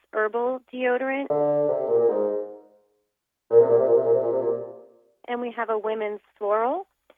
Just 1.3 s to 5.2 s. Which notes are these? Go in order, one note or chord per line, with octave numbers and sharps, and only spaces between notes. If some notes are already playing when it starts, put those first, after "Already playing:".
Already playing: D3
C3
A#2
A#2
G#2
A#2
C3
A#2
C3
A#2
C3
A#2
C3
A#2
C3
A#2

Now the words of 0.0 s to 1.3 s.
herbal deodorant